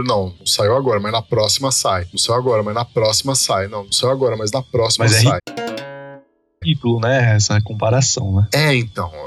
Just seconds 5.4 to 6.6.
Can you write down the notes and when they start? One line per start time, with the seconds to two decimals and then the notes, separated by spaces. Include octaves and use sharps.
5.47 G2
5.57 A#3
5.67 A2
5.77 C#3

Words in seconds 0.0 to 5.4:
Não, não saiu agora, mas na próxima sai. Não saiu agora, mas na próxima sai. Não, não saiu agora, mas na próxima Mas é sai.